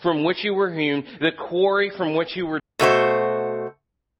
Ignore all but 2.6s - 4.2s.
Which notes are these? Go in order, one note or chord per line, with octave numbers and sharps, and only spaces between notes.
B2 A3 F#4 C5